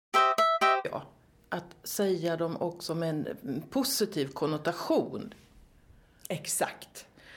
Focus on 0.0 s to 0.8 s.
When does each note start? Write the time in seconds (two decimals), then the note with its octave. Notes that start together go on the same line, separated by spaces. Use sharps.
0.14 G4 C5 D#5 E5
0.38 E5
0.61 G4 C5 D#5 E5